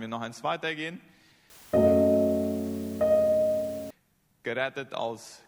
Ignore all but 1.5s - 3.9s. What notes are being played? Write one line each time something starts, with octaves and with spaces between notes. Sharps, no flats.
F#2 F#3 A3 D#5
D#5